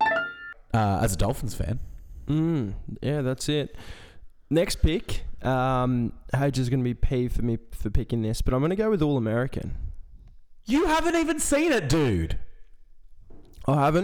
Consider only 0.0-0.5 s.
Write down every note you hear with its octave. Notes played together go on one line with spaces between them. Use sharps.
A5
A6
E5
F6